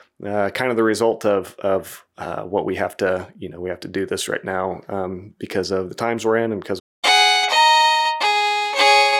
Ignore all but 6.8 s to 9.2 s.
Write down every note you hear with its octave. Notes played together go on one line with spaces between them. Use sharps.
G#4 F#5
D#5 A#5
G#4
G#4 C#5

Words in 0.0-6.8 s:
uh, kind of the result of of uh, what we have to, you know, we have to do this right now um, because of the times we're in and because